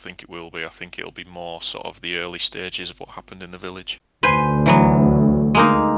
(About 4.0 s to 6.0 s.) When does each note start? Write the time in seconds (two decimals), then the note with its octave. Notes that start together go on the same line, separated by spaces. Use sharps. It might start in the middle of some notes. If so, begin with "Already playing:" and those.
4.23 D2 B4 C5 G#5
4.66 E3 F#3 B3
5.55 G#3 A#3 D#4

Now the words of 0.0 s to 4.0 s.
think it will be. I think it'll be more sort of the early stages of what happened in the village.